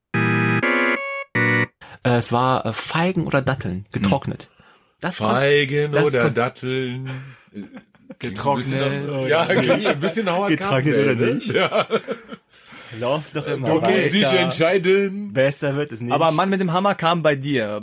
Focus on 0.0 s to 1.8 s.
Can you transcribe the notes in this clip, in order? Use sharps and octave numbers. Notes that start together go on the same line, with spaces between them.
A#2 E3 G3 G#5 D#6
B3 C4 F4 G#4 C#5 D5
C#5
A#2 F#3 D4 B4 A#5 C#6